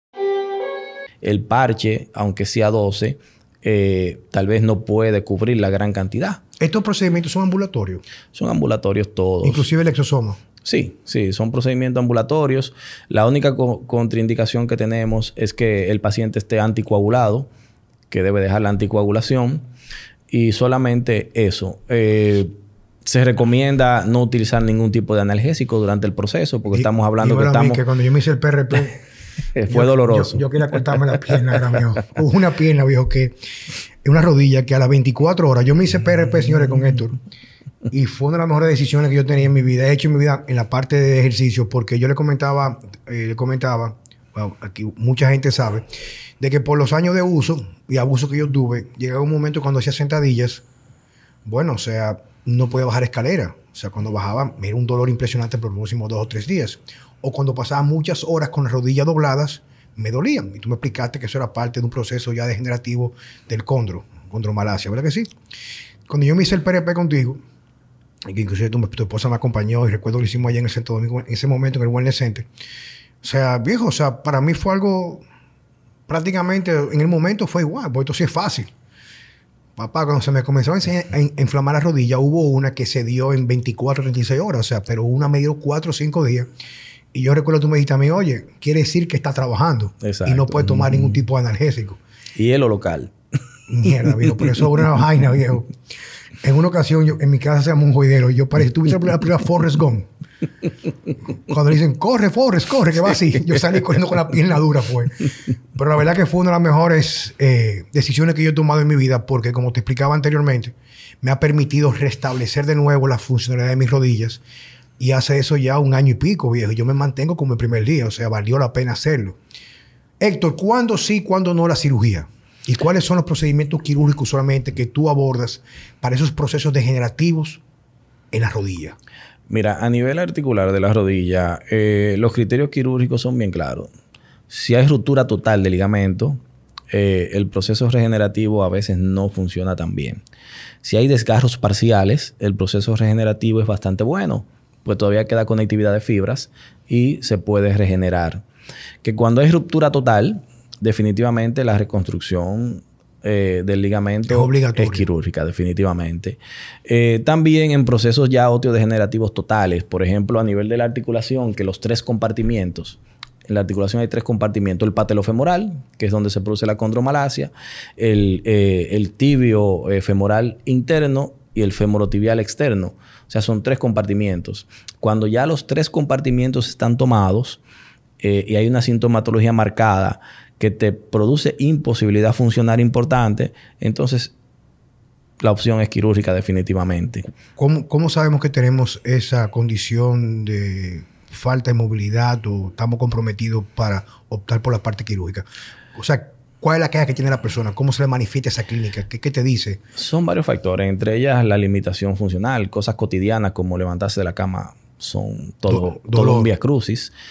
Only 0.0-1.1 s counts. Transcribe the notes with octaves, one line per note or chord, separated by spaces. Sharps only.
G4
C#5